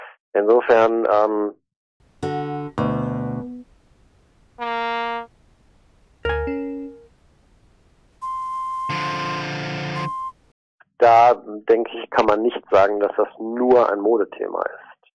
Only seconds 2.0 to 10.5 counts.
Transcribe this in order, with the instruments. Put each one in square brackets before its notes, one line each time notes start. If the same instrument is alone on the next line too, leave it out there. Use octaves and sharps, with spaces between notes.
[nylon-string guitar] D3 F#4
[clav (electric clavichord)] D2 [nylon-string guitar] B2
[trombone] A#3
[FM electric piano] D2 [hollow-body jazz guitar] A#4 G#5
[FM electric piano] C#4
[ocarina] C6
[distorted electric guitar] D3 F3
[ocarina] C6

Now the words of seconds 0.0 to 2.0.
Insofern, ähm,